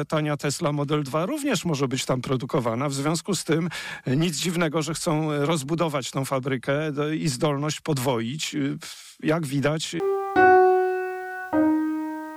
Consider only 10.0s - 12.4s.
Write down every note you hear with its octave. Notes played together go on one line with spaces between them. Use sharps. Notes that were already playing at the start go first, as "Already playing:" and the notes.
Already playing: G4
F#4
D#4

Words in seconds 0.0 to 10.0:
tania Tesla Model 2 również może być tam produkowana. W związku z tym nic dziwnego, że chcą rozbudować tą fabrykę i zdolność podwoić jak widać,